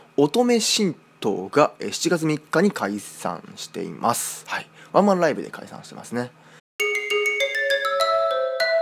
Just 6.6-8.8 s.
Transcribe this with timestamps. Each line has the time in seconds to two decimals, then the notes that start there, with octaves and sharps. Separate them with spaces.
6.80 G#4 C#7
6.95 C7
7.10 G#4 C#7
7.26 C#7
7.40 C#5 C7
7.55 A6
7.70 C#5 G#6
7.85 E6
8.00 E5 E6
8.31 C5
8.60 E5 F#6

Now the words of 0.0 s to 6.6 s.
乙女神道がえー7月3日に解散しています。はい。ワンマンライブで解散してますね。